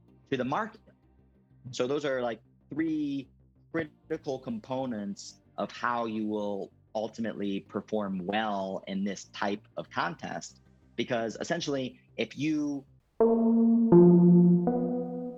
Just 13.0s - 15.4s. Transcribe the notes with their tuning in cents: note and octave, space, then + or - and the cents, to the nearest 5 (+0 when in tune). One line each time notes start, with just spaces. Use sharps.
A#3 -25
F3 +15
B3 +5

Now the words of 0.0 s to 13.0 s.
to the market? So those are like three critical components of how you will ultimately perform well in this type of contest. Because essentially, if you